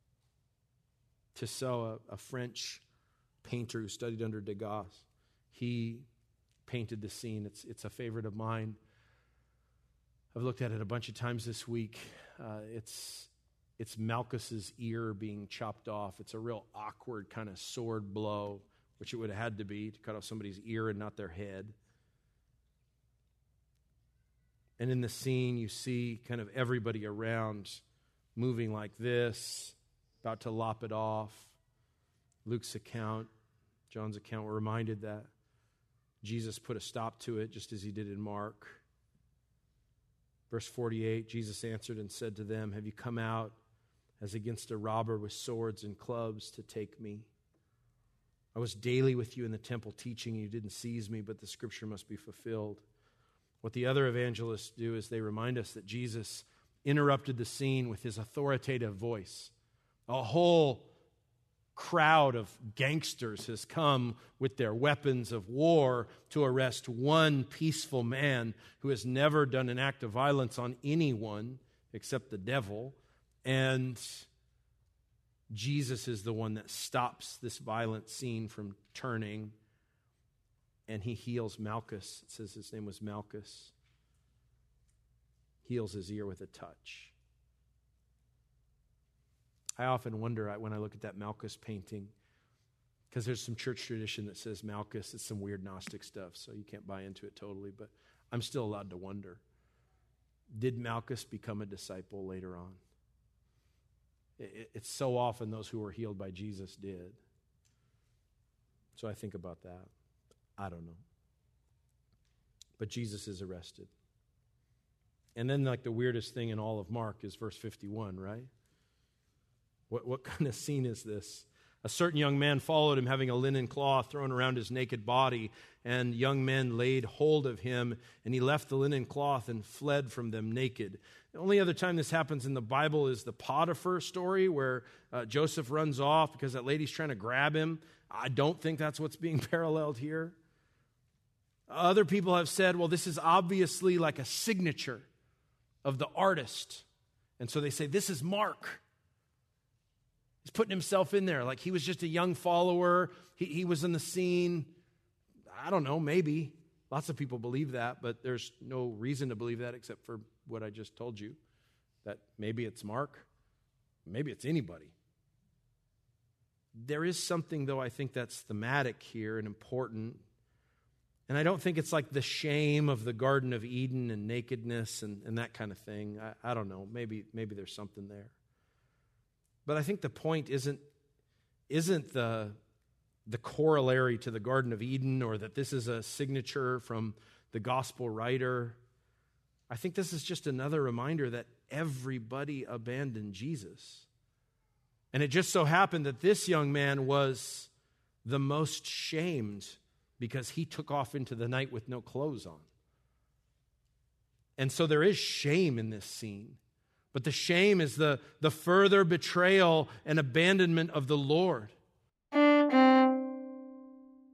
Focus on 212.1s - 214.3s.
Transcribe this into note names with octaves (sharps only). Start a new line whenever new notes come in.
D4
C4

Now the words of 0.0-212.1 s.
Tissot, a, a French painter who studied under Degas, he painted the scene. It's, it's a favorite of mine. I've looked at it a bunch of times this week. Uh, it's, it's Malchus's ear being chopped off. It's a real awkward kind of sword blow, which it would have had to be to cut off somebody's ear and not their head. And in the scene, you see kind of everybody around moving like this, about to lop it off. Luke's account, John's account, we're reminded that Jesus put a stop to it, just as he did in Mark. Verse 48 Jesus answered and said to them, Have you come out as against a robber with swords and clubs to take me? I was daily with you in the temple teaching, and you didn't seize me, but the scripture must be fulfilled. What the other evangelists do is they remind us that Jesus interrupted the scene with his authoritative voice. A whole crowd of gangsters has come with their weapons of war to arrest one peaceful man who has never done an act of violence on anyone except the devil. And Jesus is the one that stops this violent scene from turning. And he heals Malchus. It says his name was Malchus. Heals his ear with a touch. I often wonder when I look at that Malchus painting, because there's some church tradition that says Malchus, it's some weird Gnostic stuff, so you can't buy into it totally, but I'm still allowed to wonder. Did Malchus become a disciple later on? It's so often those who were healed by Jesus did. So I think about that. I don't know. But Jesus is arrested. And then, like, the weirdest thing in all of Mark is verse 51, right? What, what kind of scene is this? A certain young man followed him, having a linen cloth thrown around his naked body, and young men laid hold of him, and he left the linen cloth and fled from them naked. The only other time this happens in the Bible is the Potiphar story, where uh, Joseph runs off because that lady's trying to grab him. I don't think that's what's being paralleled here. Other people have said, well, this is obviously like a signature of the artist. And so they say, this is Mark. He's putting himself in there like he was just a young follower. He, he was in the scene. I don't know, maybe. Lots of people believe that, but there's no reason to believe that except for what I just told you that maybe it's Mark, maybe it's anybody. There is something, though, I think that's thematic here and important. And I don't think it's like the shame of the Garden of Eden and nakedness and, and that kind of thing. I, I don't know. Maybe, maybe there's something there. But I think the point isn't, isn't the, the corollary to the Garden of Eden or that this is a signature from the gospel writer. I think this is just another reminder that everybody abandoned Jesus. And it just so happened that this young man was the most shamed because he took off into the night with no clothes on. And so there is shame in this scene. But the shame is the, the further betrayal and abandonment of the Lord.